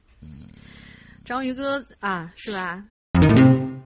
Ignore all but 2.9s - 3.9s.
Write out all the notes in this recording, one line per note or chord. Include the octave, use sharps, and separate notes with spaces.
F2
D#3
A2
C3